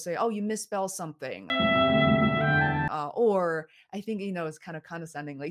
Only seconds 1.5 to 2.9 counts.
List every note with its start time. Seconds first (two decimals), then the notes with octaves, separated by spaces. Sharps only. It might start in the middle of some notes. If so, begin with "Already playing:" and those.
Already playing: C4 E5
1.59 E1
1.75 C3
1.89 D2
2.06 E1
2.20 E1 E5
2.37 D3 G5
2.52 E2
2.61 A5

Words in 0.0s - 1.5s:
say, "Oh, you misspell something,"